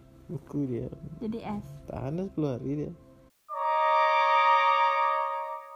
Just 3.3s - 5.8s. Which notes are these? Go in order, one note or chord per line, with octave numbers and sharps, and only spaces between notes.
C#5 D#5 A#5 D6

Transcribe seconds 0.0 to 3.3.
buku dia jadi es. tahan 10 hari dia